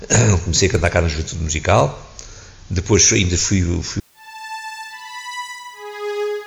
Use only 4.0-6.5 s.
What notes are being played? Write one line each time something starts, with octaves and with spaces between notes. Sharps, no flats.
A5
B5
G#4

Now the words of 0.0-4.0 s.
comecei a cantar cá na Juventude Musical, depois ainda fui, fui